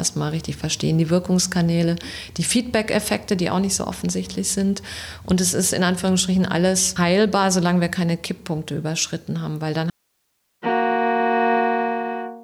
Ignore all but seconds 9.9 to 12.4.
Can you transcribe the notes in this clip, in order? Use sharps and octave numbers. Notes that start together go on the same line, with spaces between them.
A#3 F#4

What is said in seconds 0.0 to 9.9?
erstmal richtig verstehen. Die Wirkungskanäle, die Feedback-Effekte, die auch nicht so offensichtlich sind. Und es ist in Anführungsstrichen alles heilbar, solange wir keine Kipppunkte überschritten haben, weil dann